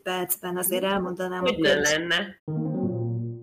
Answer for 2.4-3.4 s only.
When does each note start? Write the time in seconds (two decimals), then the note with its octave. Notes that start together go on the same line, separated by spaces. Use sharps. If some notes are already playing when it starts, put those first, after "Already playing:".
2.48 D#3
2.57 A#3
2.65 C4
2.74 F#3
2.83 A#2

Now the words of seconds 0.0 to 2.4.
percben azért elmondanám. Hogy ne lenne,